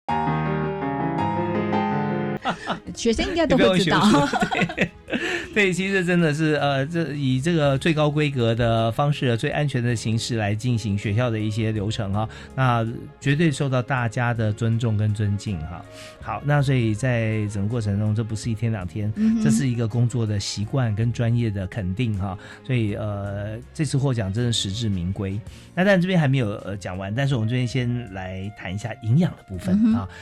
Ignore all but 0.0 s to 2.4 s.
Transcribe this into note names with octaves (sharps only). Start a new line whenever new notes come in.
D#2 G#5 A#5
D#3
G3
G3
C#3
E3
G#2 G#5 A#5
F3
G#3
G#3 G5 A5
D3
F3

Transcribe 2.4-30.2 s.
学生应该都会知道。对，其实真的是呃，这以这个最高规格的方式、最安全的形式来进行学校的一些流程哈，那绝对受到大家的尊重跟尊敬哈。好，那所以在整个过程中，这不是一天两天，这是一个工作的习惯跟专业的肯定哈。所以呃，这次获奖真的实至名归。那但这边还没有呃讲完，但是我们这边先来谈一下营养的部分啊。